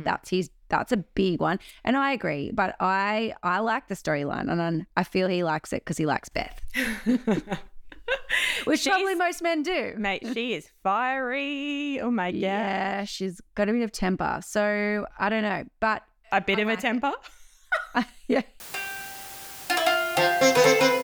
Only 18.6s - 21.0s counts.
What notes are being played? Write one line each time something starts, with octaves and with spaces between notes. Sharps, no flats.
G4
F4
E4
F4
F3 G4
C4
B3 B4
C4 A4
C4 B4